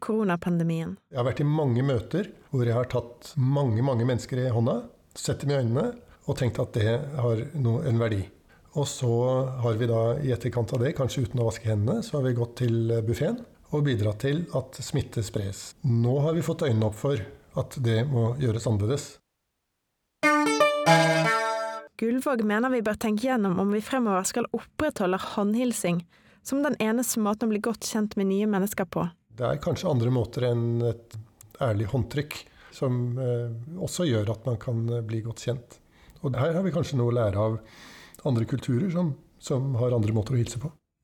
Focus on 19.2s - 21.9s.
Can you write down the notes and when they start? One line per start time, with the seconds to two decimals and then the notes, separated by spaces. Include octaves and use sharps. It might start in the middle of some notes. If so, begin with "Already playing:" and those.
20.23 D4
20.46 A4
20.60 D5
20.86 D#3
21.24 A3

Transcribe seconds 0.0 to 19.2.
koronapandemien. Jeg har vært i mange møter hvor jeg har tatt mange mange mennesker i hånda, sett dem i øynene og tenkt at det har en verdi. Og så har vi da i etterkant av det, kanskje uten å vaske hendene, så har vi gått til buffeen og bidratt til at smitte spres. Nå har vi fått øynene opp for at det må gjøres annerledes.